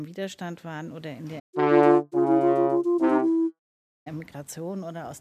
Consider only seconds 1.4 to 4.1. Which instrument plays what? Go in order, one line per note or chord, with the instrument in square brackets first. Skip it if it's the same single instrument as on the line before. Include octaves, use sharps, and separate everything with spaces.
[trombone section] D3 [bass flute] F#4
[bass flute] F4
F4
[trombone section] C#3 [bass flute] F4
[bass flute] E4
F4
F4
F4
F4
[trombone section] C3 [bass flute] E4
[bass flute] D#4
E4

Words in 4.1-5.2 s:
Emigration oder aus